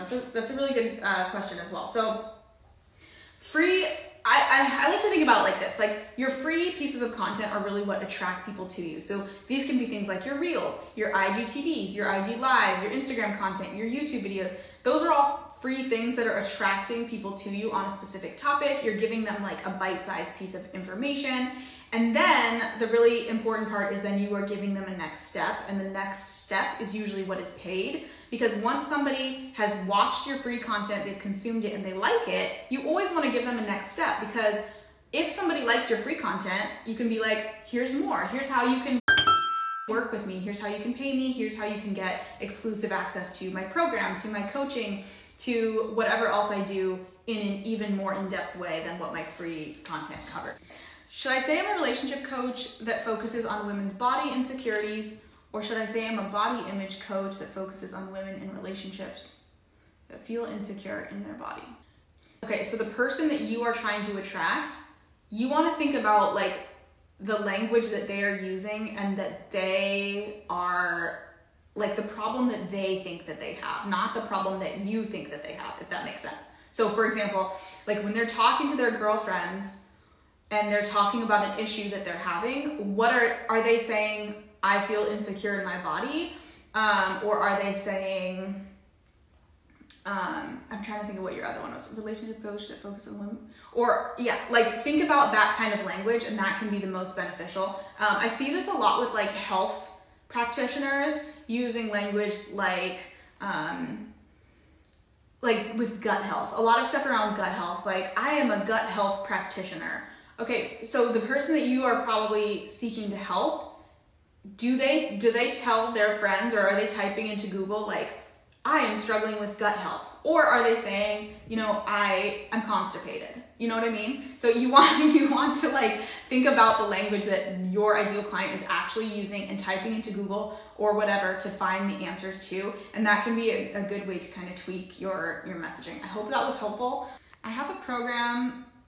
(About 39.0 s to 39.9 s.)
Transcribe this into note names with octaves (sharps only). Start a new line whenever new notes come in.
G6
G7
E6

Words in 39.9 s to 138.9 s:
work with me. Here's how you can pay me. Here's how you can get exclusive access to my program, to my coaching, to whatever else I do in an even more in-depth way than what my free content covers. Should I say I'm a relationship coach that focuses on women's body insecurities, or should I say I'm a body image coach that focuses on women in relationships that feel insecure in their body? Okay, so the person that you are trying to attract, you want to think about like the language that they are using and that they are like the problem that they think that they have, not the problem that you think that they have, if that makes sense. So, for example, like when they're talking to their girlfriends and they're talking about an issue that they're having, what are are they saying? I feel insecure in my body, um, or are they saying, um, I'm trying to think of what your other one was. Relationship coach that focuses on women, or yeah, like think about that kind of language, and that can be the most beneficial. Um, I see this a lot with like health practitioners using language like um, like with gut health. A lot of stuff around gut health. Like I am a gut health practitioner. Okay, so the person that you are probably seeking to help, do they do they tell their friends or are they typing into Google like I am struggling with gut health? Or are they saying, you know, I am constipated? You know what I mean? So you want you want to like think about the language that your ideal client is actually using and typing into Google or whatever to find the answers to. And that can be a, a good way to kind of tweak your your messaging. I hope that was helpful. I have a program